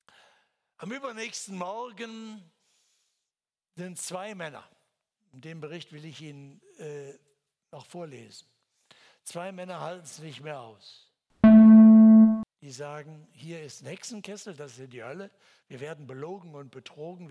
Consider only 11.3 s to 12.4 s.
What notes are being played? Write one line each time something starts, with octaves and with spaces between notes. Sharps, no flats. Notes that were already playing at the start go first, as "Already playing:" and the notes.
A3